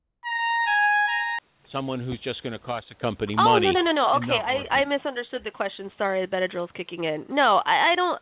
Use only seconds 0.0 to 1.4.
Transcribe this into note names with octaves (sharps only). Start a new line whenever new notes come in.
A#5
G#5
A#5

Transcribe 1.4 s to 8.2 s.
someone who's just going to cost the company oh, money. Oh no no no no. Okay, I I misunderstood the question. Sorry, the Benadryl's kicking in. No, I, I don't.